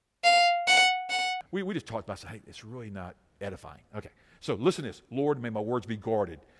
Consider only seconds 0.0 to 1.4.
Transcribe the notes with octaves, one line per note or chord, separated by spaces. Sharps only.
F5
F#5
F#5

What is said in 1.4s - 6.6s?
We, we just talked about, hey, it's really not edifying. Okay. So listen to this. Lord, may my words be guarded.